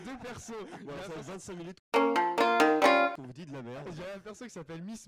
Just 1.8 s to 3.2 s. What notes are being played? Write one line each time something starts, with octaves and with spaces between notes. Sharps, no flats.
A#3 C#4
F3
A#3 F4
D#3
G3 C#4 F4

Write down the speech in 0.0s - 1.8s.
deux persos. Il y Bon, a un ça fait perso- 25 minutes